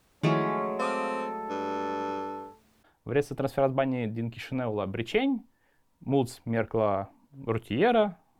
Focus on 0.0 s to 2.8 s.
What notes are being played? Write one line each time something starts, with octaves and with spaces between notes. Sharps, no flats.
D#3 F3 F#3 G#3 A3 C#4 E4
C4 A4 F5 D6 D#6
G2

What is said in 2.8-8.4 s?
Vreți să transferați banii din Chișinău la Briceni, mulți merg la rutieră,